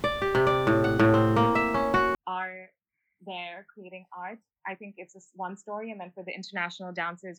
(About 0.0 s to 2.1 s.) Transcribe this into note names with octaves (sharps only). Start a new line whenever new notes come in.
D5
G4
C3
D5
A2
F#5
A2
C4
A#3
E5
C#4
F#4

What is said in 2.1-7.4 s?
are there creating art, I think it's s one story, and then for the international dancers